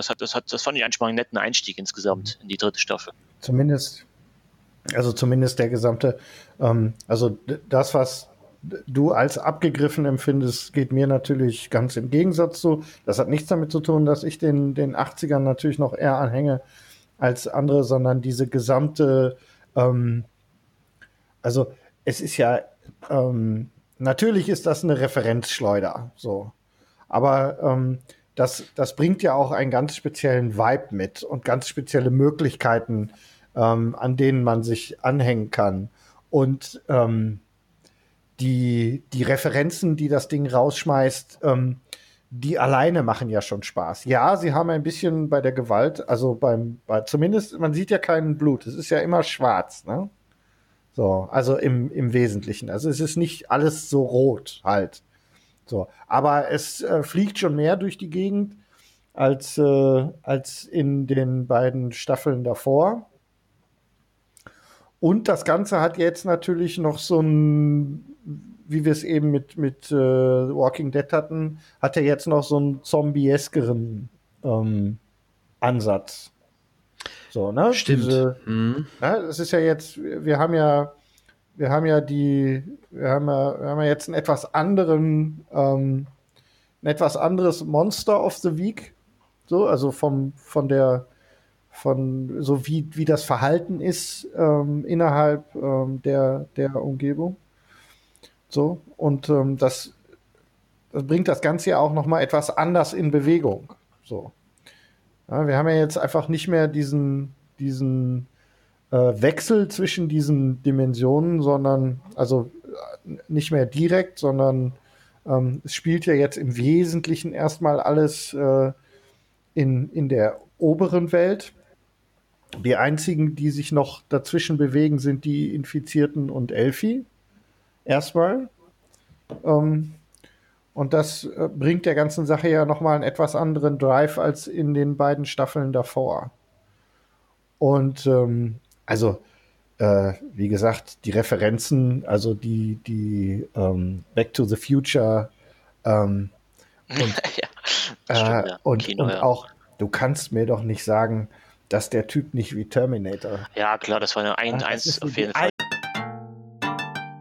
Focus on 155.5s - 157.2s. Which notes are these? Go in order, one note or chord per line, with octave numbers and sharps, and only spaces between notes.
A#5
A5
G5
A#2 A3 F5
D3 G3 A#3 A5
A5
G5